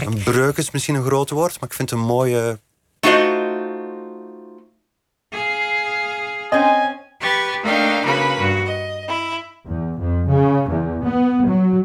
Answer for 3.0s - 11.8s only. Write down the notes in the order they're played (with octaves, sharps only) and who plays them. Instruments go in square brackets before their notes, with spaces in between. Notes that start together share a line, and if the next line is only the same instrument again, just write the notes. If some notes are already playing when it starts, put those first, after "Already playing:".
[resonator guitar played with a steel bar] A3 D#4 F4 F#4 C5 D#5
[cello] G#4 F5
[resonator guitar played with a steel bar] C4 C#4 [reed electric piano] D#5 [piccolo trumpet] G#5
[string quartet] G4 B4 C#6 A6
A3 A#3 D4 D#4 F5 G5
C#3 A#3 F#4 B4 B5
G2 F#4
D#5
E4
[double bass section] E2
F2
C#3
E2
B3
F#3